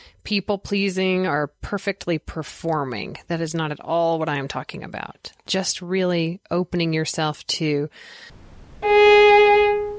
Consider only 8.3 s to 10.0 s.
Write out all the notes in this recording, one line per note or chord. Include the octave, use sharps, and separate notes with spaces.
G#4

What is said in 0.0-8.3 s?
people pleasing or perfectly performing. That is not at all what I am talking about. Just really opening yourself to